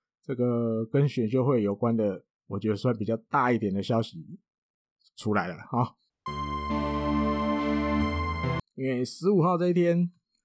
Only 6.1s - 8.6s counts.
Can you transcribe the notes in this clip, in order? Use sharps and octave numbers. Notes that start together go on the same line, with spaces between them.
D2 C6
D3 A3 D4
D2
D3 A3 D4
E2 C6
C3 E3